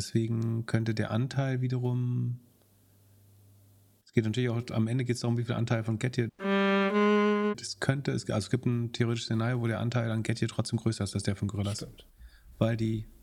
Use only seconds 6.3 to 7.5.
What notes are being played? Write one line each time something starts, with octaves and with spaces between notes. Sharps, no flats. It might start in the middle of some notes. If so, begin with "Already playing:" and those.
G3
G#3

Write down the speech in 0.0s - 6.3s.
Deswegen könnte der Anteil wiederum. Es geht natürlich auch, am Ende geht es darum, wie viel Anteil von Getty.